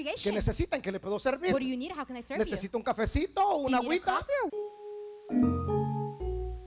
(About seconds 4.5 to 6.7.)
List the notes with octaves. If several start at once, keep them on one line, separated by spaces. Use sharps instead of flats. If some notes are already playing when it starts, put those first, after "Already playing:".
G#4
A3 B3 D4 D#4 F5
F2 C3 A#4 D#6
C#3 A3 G#4 G#5 A5
A#1 F#4